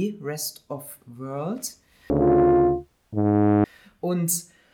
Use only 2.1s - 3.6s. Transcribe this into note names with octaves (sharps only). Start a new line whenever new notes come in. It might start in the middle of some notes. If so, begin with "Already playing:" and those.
Already playing: D2 C#3
F4
G#2